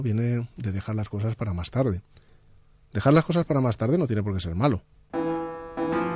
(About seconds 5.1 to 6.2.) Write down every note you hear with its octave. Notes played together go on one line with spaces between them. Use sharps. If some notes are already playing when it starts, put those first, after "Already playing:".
E3
E3
F3